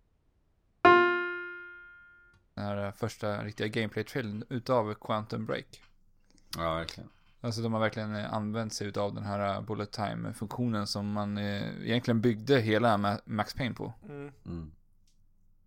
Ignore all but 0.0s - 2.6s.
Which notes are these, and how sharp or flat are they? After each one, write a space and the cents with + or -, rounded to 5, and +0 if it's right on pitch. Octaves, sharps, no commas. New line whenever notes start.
F4 +15